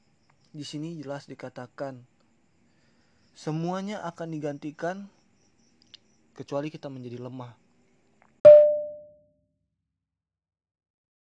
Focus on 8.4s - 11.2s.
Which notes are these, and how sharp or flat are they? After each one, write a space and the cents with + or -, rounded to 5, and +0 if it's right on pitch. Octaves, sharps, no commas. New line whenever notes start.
D5 +25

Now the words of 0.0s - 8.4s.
Di sini jelas dikatakan semuanya akan digantikan kecuali kita menjadi lemah.